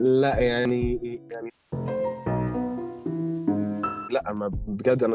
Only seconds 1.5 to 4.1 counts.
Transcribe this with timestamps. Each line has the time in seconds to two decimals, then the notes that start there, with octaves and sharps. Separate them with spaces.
1.72 F1
1.88 C5
2.04 A#5
2.26 B1
2.54 B3
2.77 F4
3.06 E3
3.48 G#2
3.83 E6